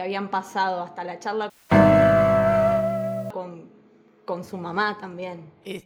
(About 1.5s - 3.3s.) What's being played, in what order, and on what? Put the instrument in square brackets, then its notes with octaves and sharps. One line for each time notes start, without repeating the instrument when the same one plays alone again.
[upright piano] G#1 [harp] B2 G3 C4 [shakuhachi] E5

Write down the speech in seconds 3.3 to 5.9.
con, con su mamá también. Eso